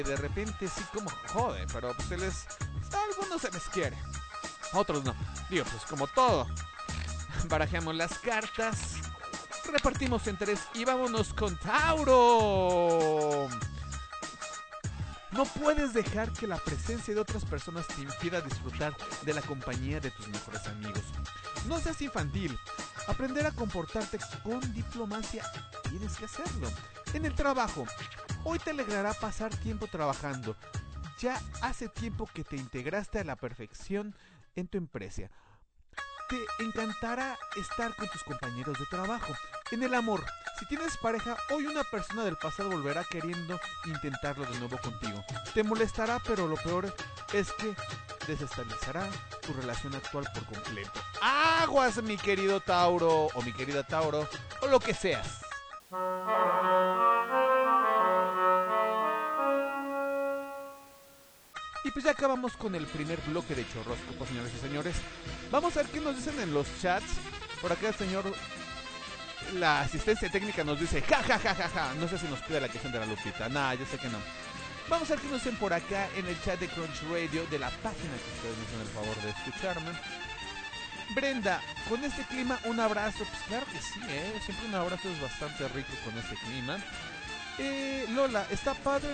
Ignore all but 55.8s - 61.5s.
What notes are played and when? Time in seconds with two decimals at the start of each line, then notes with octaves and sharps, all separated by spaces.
55.92 F#3
56.27 A3
56.35 F#3
56.44 F3
56.51 F#3
56.62 F#3
56.96 A#3
57.30 C4
57.47 C4
57.65 A#3
57.82 A3
57.99 F#3
58.34 F#3
58.68 A3
59.02 D#4
59.38 C#4
59.72 C#4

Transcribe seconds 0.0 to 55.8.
de repente sí como jode, pero pues se les... Algunos se les quiere, otros no. Digo, pues como todo. Barajeamos las cartas, repartimos en tres y vámonos con Tauro. No puedes dejar que la presencia de otras personas te impida disfrutar de la compañía de tus mejores amigos. No seas infantil. Aprender a comportarte con diplomacia tienes que hacerlo. En el trabajo, Hoy te alegrará pasar tiempo trabajando. Ya hace tiempo que te integraste a la perfección en tu empresa. Te encantará estar con tus compañeros de trabajo. En el amor, si tienes pareja, hoy una persona del pasado volverá queriendo intentarlo de nuevo contigo. Te molestará, pero lo peor es que desestabilizará tu relación actual por completo. Aguas, mi querido Tauro, o mi querida Tauro, o lo que seas.